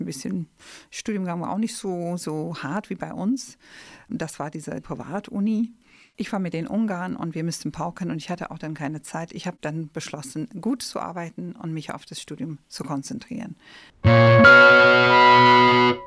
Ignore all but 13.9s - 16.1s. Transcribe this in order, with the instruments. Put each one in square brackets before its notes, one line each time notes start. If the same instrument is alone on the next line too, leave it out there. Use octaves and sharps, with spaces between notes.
[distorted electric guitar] A#2 [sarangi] C#5
[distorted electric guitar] F#4 B4 [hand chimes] F6
[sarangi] B5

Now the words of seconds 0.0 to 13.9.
Ein bisschen Studiumgang war auch nicht so, so hart wie bei uns. Das war diese Privatuni. Ich war mit den Ungarn und wir müssten pauken und ich hatte auch dann keine Zeit. Ich habe dann beschlossen, gut zu arbeiten und mich auf das Studium zu konzentrieren.